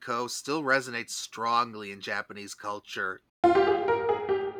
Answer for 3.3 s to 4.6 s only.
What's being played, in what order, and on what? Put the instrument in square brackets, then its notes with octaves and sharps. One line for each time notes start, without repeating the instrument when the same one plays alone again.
[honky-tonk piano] F4
G4
G#4
A#4
G#4
G4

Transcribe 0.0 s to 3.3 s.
& Co. still resonates strongly in Japanese culture,